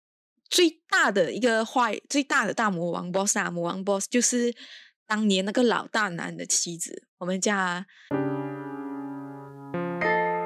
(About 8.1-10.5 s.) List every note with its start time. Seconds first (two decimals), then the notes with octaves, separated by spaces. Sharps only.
8.11 C#3 D4 G4
9.74 F3
10.01 A4 D#5 C7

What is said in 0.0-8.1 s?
最大的一个坏，最大的大魔王 boss 啊，魔王 boss 就是 当年那个老大男的妻子，我们家